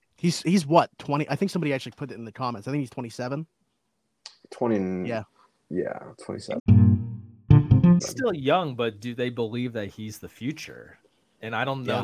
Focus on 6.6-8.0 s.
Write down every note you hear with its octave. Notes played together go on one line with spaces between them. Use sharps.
G2 A#2
A#2 D3
G#2 C3
F3